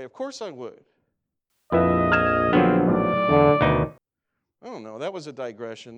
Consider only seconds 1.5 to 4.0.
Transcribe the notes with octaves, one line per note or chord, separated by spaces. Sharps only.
A#1 F2 E4 B4 D#5 E5
F6 G#6 E7
D3 F3 F#3 B3 C4
B1 A2 D5
E2 D3
D2 B2 D#3 D#4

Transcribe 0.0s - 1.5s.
Of course I would.